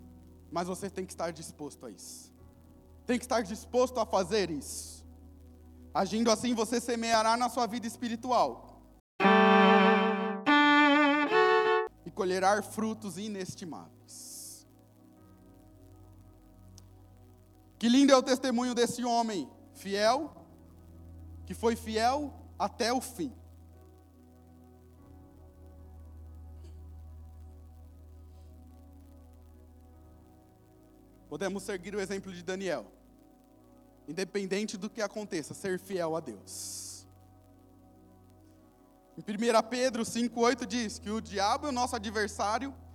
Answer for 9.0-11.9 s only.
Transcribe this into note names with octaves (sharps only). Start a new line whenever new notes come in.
G3 A3
D4
F#4 A4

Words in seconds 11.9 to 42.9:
e colherá frutos inestimáveis. Que lindo é o testemunho desse homem fiel, que foi fiel até o fim. Podemos seguir o exemplo de Daniel. Independente do que aconteça, ser fiel a Deus. Em 1 Pedro 5,8 diz que o diabo é o nosso adversário